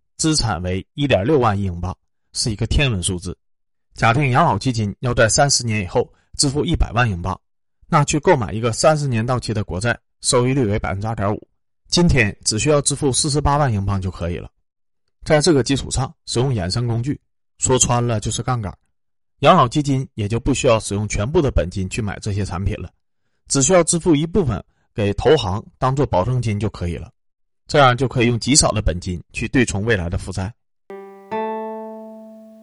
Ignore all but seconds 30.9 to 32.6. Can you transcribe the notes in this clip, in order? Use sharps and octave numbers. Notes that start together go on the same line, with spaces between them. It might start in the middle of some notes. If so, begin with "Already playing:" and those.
Already playing: G3
A3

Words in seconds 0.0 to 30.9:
资产为一点六万亿英镑，是一个天文数字。假定养老基金要在三十年以后支付一百万英镑，那去购买一个三十年到期的国债，收益率为百分之二点五，今天只需要支付四十八万英镑就可以了。在这个基础上，使用衍生工具，说穿了就是杠杆。养老基金也就不需要使用全部的本金去买这些产品了，只需要支付一部分给投行当做保证金就可以了，这样就可以用极少的本金去对冲未来的负债，